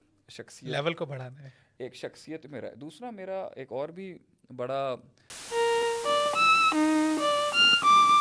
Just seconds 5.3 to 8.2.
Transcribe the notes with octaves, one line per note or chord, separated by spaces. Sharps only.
A#4
D5
E6
D#4
D5
F6
D6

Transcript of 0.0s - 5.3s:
شخصیت لیول کو بڑھانا ہے ایک شخصیت میں رہا دوسرا میرا ایک اور بھی بڑا